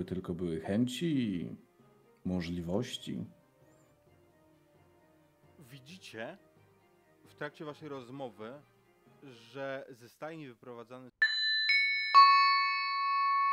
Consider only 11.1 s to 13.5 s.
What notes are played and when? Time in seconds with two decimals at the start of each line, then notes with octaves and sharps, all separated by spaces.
11.22 A6
11.69 C#7
12.15 C#6